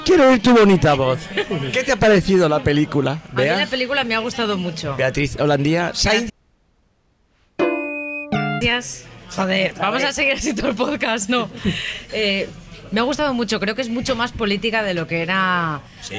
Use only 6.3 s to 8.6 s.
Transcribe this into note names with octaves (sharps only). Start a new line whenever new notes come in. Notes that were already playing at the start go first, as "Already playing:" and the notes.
D4 E4 F4 B4 D#7
D3 G#3 F5 F#5 D6 E7